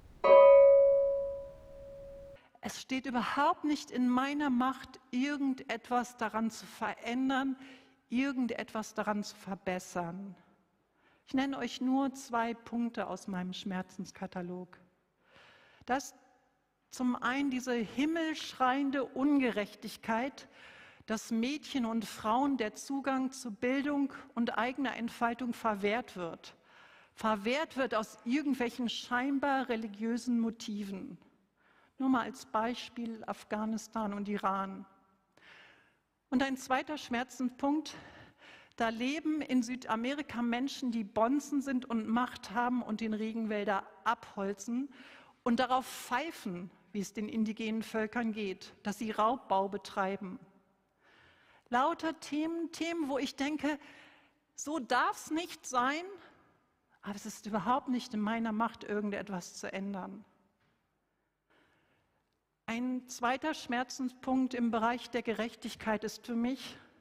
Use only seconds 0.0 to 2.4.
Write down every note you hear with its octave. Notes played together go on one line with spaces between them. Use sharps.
C#5 D#5 B5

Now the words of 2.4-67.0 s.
es steht überhaupt nicht in meiner Macht, irgendetwas daran zu verändern, irgendetwas daran zu verbessern. Ich nenne euch nur zwei Punkte aus meinem Schmerzenskatalog. Das zum einen diese himmelschreiende Ungerechtigkeit, dass Mädchen und Frauen der Zugang zu Bildung und eigener Entfaltung verwehrt wird. Verwehrt wird aus irgendwelchen scheinbar religiösen Motiven. Nur mal als Beispiel Afghanistan und Iran. Und ein zweiter Schmerzenpunkt, da leben in Südamerika Menschen, die Bonzen sind und Macht haben und den Regenwälder abholzen und darauf pfeifen, wie es den indigenen Völkern geht, dass sie Raubbau betreiben. Lauter Themen, Themen, wo ich denke, so darf es nicht sein, aber es ist überhaupt nicht in meiner Macht, irgendetwas zu ändern. Ein zweiter Schmerzenspunkt im Bereich der Gerechtigkeit ist für mich,